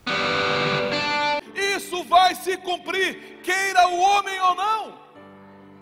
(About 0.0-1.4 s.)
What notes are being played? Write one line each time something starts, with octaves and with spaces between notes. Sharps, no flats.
G3 B3
D4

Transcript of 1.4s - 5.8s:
isso vai se cumprir, queira o homem ou não.